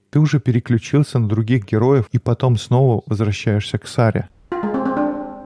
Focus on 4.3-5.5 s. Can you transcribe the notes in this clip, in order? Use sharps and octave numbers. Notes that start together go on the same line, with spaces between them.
F4
G#3
C4
C4
D4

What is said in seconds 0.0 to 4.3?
Ты уже переключился на других героев и потом снова возвращаешься к Саре.